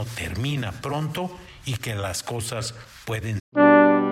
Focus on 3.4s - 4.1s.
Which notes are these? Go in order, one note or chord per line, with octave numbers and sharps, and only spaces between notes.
B2 G3 D4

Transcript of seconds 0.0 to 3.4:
termina pronto y que las cosas pueden